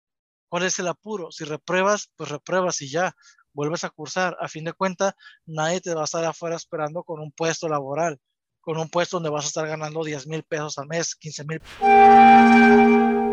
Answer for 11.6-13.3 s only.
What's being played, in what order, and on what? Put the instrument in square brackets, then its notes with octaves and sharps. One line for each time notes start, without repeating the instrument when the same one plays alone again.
[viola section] A#3 G#4 [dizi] G5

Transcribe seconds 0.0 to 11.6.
¿cuál es el apuro? Si repruebas, pues repruebas y ya, vuelves a cursar. A fin de cuentas, nadie te va a estar afuera esperando con un puesto laboral, con un puesto donde vas a estar ganando 10 mil pesos al mes, 15 mil